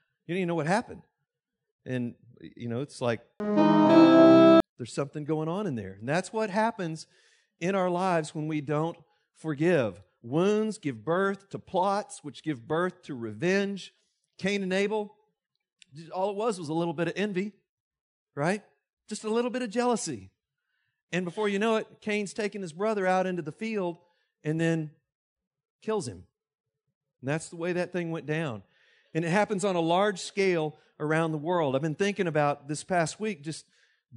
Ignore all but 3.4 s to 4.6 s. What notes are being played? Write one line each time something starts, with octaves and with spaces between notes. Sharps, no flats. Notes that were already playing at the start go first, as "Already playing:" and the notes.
Already playing: G#3
E3 D#4
C3 E4
G3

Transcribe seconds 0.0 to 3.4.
You don't even know what happened. And, you know, it's like